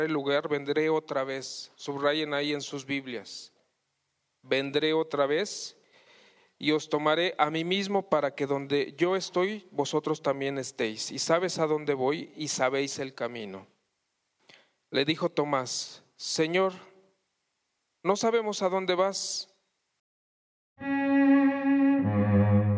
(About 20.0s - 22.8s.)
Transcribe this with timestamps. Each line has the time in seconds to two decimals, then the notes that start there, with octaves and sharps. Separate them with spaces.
20.82 C#4
22.01 G#2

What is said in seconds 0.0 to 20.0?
el lugar, vendré otra vez, subrayen ahí en sus Biblias, vendré otra vez y os tomaré a mí mismo para que donde yo estoy, vosotros también estéis. Y sabes a dónde voy y sabéis el camino. Le dijo Tomás, Señor, no sabemos a dónde vas.